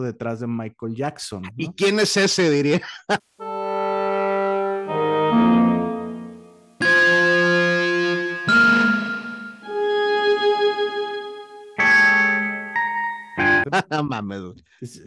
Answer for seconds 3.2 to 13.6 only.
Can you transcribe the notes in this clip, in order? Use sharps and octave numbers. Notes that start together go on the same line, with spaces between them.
G3 A4
G#2 D#3 D#4
F2 E3 A#3
F4 C5 G#6
G#3 A#3 F6
G#4 G#5
G#3 G4 A4 C#5
A#5
G2 D3 F4 G5 G#5